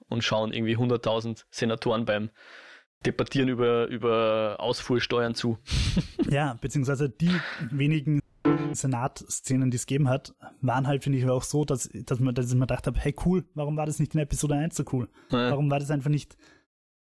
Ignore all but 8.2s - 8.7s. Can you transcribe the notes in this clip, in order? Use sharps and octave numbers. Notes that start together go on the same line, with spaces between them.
D3 E3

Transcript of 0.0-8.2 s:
und schauen irgendwie 100.000 Senatoren beim debattieren über, über Ausfuhrsteuern zu. ja, beziehungsweise die wenigen